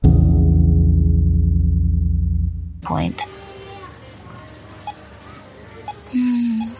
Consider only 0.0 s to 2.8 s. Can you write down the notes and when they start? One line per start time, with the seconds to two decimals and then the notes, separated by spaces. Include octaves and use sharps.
0.04 A#1 E2 C#3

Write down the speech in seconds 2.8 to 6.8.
point. Hmm.